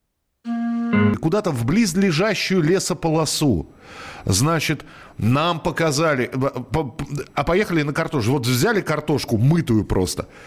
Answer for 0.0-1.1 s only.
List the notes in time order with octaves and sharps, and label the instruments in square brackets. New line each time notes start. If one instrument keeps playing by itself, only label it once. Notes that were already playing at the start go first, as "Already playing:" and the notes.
[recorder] A#3
[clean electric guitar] G#2 G#3